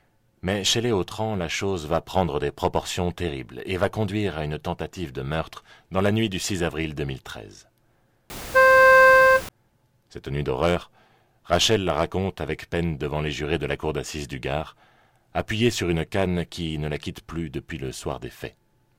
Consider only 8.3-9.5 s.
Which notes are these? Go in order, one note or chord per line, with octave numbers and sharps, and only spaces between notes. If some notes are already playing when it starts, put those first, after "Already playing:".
C5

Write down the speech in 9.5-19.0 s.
Cette nuit d'horreur, Rachel la raconte avec peine devant les jurés de la cour d'assises du Gard, appuyée sur une canne qui ne la quitte plus depuis le soir des faits.